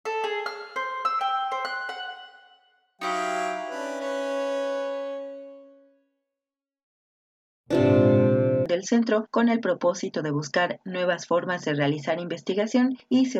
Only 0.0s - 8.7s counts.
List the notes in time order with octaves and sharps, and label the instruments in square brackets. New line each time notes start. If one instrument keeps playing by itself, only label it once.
[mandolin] A4
G#4
F6
C5
E6
G5
C5
F#6
F#5
[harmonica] F#3 F5 G5 [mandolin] D#4 E4 G4
[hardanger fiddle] C#4 [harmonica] D4 B4
[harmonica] B4 [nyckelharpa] C#5
[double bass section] A#1 G#2 [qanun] C3 F3 D4